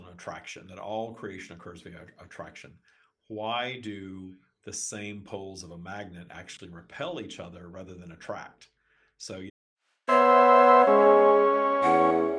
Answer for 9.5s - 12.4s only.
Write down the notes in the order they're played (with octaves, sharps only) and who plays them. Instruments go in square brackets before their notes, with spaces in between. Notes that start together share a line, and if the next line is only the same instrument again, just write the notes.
[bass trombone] B3 [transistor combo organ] C5 E5 [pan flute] C#5
[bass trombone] G#3 [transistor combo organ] C#4
[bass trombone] E2 [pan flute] F#5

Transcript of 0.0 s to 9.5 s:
attraction, that all creation occurs via attraction, why do the same poles of a magnet actually repel each other rather than attract? So, you